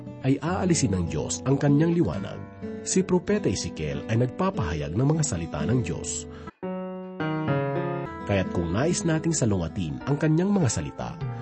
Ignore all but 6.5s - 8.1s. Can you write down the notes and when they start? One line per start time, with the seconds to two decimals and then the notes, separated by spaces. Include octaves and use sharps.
6.63 F#3
7.20 D#3
7.48 C#3
7.75 F3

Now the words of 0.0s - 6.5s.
ay aalisin ng Diyos ang kanyang liwanag. Si Propeta Ezekiel ay nagpapahayag ng mga salita ng Diyos,